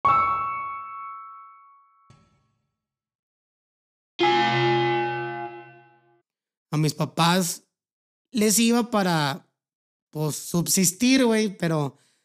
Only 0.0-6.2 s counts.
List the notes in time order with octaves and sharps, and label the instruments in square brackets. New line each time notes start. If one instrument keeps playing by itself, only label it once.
[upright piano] C#6 E6
[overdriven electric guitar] F4 G#5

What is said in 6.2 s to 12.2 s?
A mis papás les iba para, pues, subsistir, güey, pero